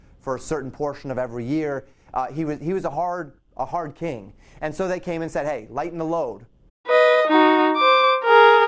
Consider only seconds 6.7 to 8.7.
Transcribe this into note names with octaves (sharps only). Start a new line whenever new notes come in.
B4 D#5
D#4 F#4
C5 D6
G#4 A#4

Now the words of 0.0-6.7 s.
for a certain portion of every year. Uh, he, was, he was a hard, a hard king. And so they came and said, hey, lighten the load,